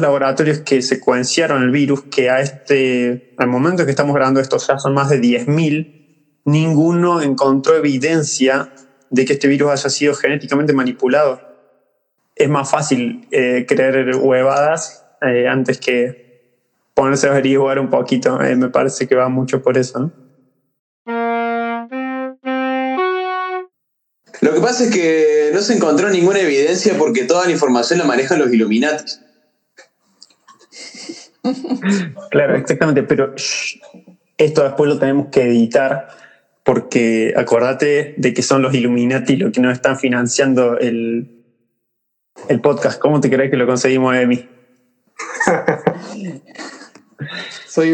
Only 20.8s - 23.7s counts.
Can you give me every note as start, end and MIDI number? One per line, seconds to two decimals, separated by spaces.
21.08 21.80 58
21.92 22.26 60
22.45 22.96 60
22.97 23.58 66